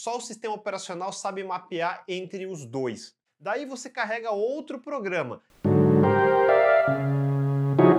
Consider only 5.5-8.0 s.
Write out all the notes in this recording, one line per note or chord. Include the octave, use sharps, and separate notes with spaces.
G#2 D3 F#3
G4 A#4 C5
D5 E5 F5
C#3
F3 D#4 E4 F#4 G#4 C#5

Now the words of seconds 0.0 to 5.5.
só o sistema operacional sabe mapear entre os dois. Daí você carrega outro programa.